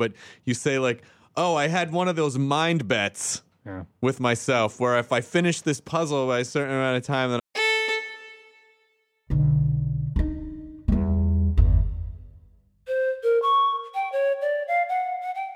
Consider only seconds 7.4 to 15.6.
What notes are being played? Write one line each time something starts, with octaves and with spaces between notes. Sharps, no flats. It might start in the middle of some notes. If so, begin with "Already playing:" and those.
A4
B1 D3
D4 D#4
E2 G3
G1 E2
C5
A#4
C#6
G5
C#5
D5
F5
F#5
F#5
G5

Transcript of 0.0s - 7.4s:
But you say like, "Oh, I had one of those mind bets Yeah. with myself where if I finished this puzzle by a certain amount of time, then